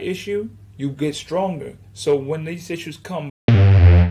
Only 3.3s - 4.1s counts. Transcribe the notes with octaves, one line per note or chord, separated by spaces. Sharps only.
A#2
G2
F2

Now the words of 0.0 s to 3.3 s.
issue, you get stronger. So when these issues come